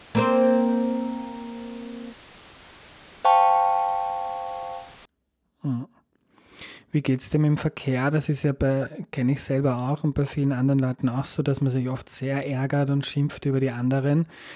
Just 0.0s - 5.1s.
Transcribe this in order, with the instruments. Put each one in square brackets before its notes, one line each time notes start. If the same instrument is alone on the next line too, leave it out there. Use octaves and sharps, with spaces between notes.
[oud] A#3 C4 C5
[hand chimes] C5 F5 G5 A5 C#6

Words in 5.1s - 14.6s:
Hm. Wie geht es dem im Verkehr? Das ist ja bei, kenne ich selber auch und bei vielen anderen Leuten auch so, dass man sich oft sehr ärgert und schimpft über die anderen.